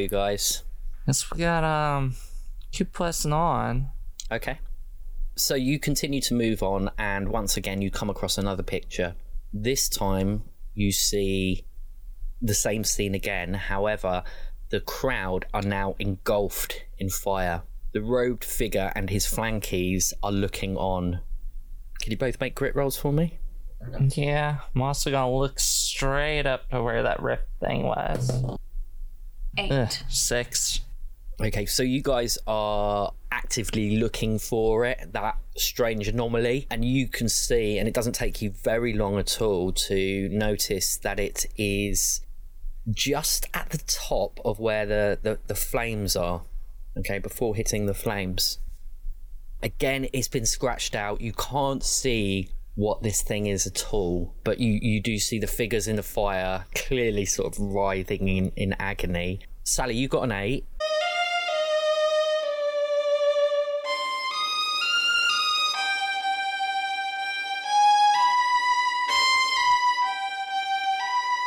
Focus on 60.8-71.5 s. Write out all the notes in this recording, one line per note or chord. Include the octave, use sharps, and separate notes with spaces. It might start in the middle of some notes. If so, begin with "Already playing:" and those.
Already playing: D#5
F5
D#5
D5
C6
D#6
F6
D#6
G5
G5
G5
G#5
B5
C6
B5
G5
G5
B5